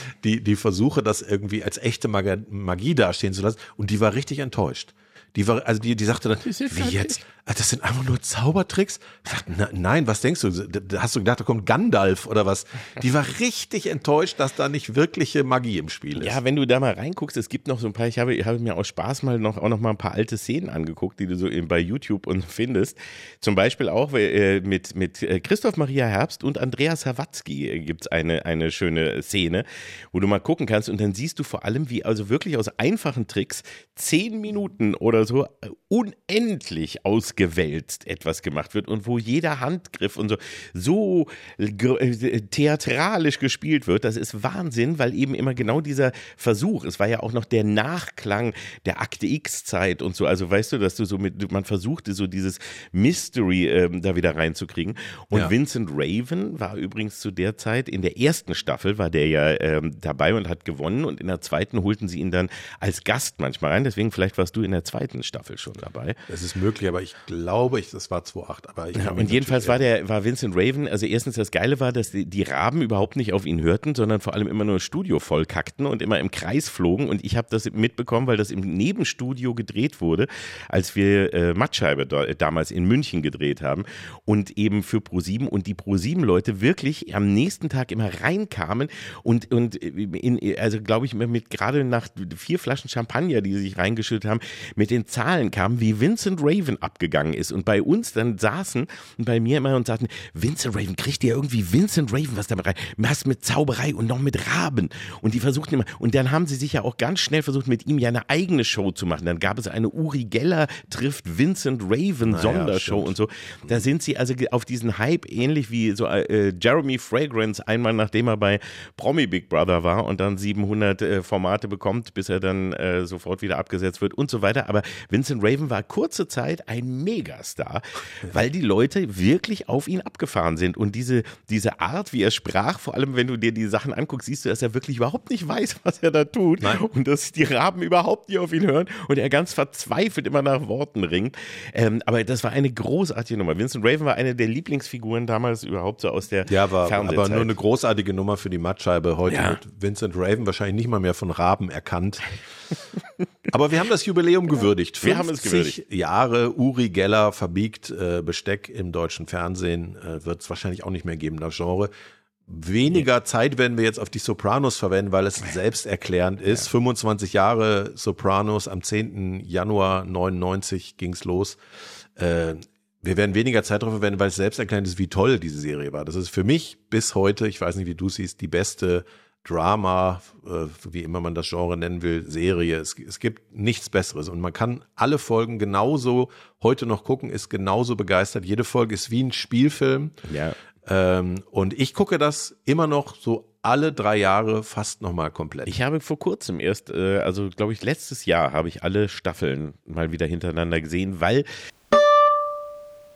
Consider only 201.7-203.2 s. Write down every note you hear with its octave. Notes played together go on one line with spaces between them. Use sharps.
D5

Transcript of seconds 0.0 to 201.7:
die, die Versuche, das irgendwie als echte Magie dastehen zu lassen. Und die war richtig enttäuscht. Die war, also die, die sagte dann, wie jetzt? Ah, das sind einfach nur Zaubertricks? Ich dachte, na, nein, was denkst du? Hast du gedacht, da kommt Gandalf oder was? Die war richtig enttäuscht, dass da nicht wirkliche Magie im Spiel ist. Ja, wenn du da mal reinguckst, es gibt noch so ein paar, ich habe, ich habe mir aus Spaß mal noch, auch noch mal ein paar alte Szenen angeguckt, die du so bei YouTube und findest. Zum Beispiel auch äh, mit, mit äh, Christoph Maria Herbst und Andreas Sawatzki äh, gibt's eine, eine schöne Szene, wo du mal gucken kannst und dann siehst du vor allem, wie also wirklich aus einfachen Tricks zehn Minuten oder so unendlich ausgewälzt etwas gemacht wird und wo jeder Handgriff und so so äh, theatralisch gespielt wird, das ist Wahnsinn, weil eben immer genau dieser Versuch, es war ja auch noch der Nachklang der Akte X Zeit und so, also weißt du, dass du so mit, man versuchte so dieses Mystery ähm, da wieder reinzukriegen und ja. Vincent Raven war übrigens zu der Zeit in der ersten Staffel war der ja ähm, dabei und hat gewonnen und in der zweiten holten sie ihn dann als Gast manchmal rein, deswegen vielleicht warst du in der zweiten Staffel schon dabei. Das ist möglich, aber ich glaube, ich, das war 2.8. Aber ich ja, und jedenfalls war der, war Vincent Raven, also erstens das Geile war, dass die, die Raben überhaupt nicht auf ihn hörten, sondern vor allem immer nur Studio vollkackten und immer im Kreis flogen. Und ich habe das mitbekommen, weil das im Nebenstudio gedreht wurde, als wir äh, Mattscheibe da, damals in München gedreht haben und eben für Pro7 und die Pro7-Leute wirklich am nächsten Tag immer reinkamen und, und in, also glaube ich, mit gerade nach vier Flaschen Champagner, die sie sich reingeschüttet haben, mit den Zahlen kamen, wie Vincent Raven abgegangen ist. Und bei uns dann saßen und bei mir immer und sagten, Vincent Raven, kriegt ihr irgendwie Vincent Raven was damit rein? Was mit Zauberei und noch mit Raben. Und die versuchten immer, und dann haben sie sich ja auch ganz schnell versucht, mit ihm ja eine eigene Show zu machen. Dann gab es eine Uri Geller trifft Vincent Raven naja, Sondershow stimmt. und so. Da sind sie also auf diesen Hype ähnlich wie so äh, Jeremy Fragrance einmal nachdem er bei Promi Big Brother war und dann 700 äh, Formate bekommt, bis er dann äh, sofort wieder abgesetzt wird und so weiter. Aber Vincent Raven war kurze Zeit ein Megastar, weil die Leute wirklich auf ihn abgefahren sind. Und diese, diese Art, wie er sprach, vor allem wenn du dir die Sachen anguckst, siehst du, dass er wirklich überhaupt nicht weiß, was er da tut. Nein. Und dass die Raben überhaupt nicht auf ihn hören und er ganz verzweifelt immer nach Worten ringt. Ähm, aber das war eine großartige Nummer. Vincent Raven war eine der Lieblingsfiguren damals überhaupt so aus der Ja, war aber nur eine großartige Nummer für die Mattscheibe. Heute ja. wird Vincent Raven wahrscheinlich nicht mal mehr von Raben erkannt. Aber wir haben das Jubiläum gewürdigt. Wir haben es gewürdigt. Jahre Uri Geller verbiegt äh, Besteck im deutschen Fernsehen äh, wird es wahrscheinlich auch nicht mehr geben, das Genre. Weniger Zeit werden wir jetzt auf die Sopranos verwenden, weil es selbsterklärend ist. 25 Jahre Sopranos, am 10. Januar 99 ging's los. Äh, wir werden weniger Zeit darauf verwenden, weil es selbsterklärend ist, wie toll diese Serie war. Das ist für mich bis heute, ich weiß nicht, wie du siehst, die beste Drama, äh, wie immer man das Genre nennen will, Serie. Es, es gibt nichts Besseres. Und man kann alle Folgen genauso heute noch gucken, ist genauso begeistert. Jede Folge ist wie ein Spielfilm. Ja. Ähm, und ich gucke das immer noch so alle drei Jahre fast nochmal komplett. Ich habe vor kurzem erst, äh, also glaube ich letztes Jahr, habe ich alle Staffeln mal wieder hintereinander gesehen, weil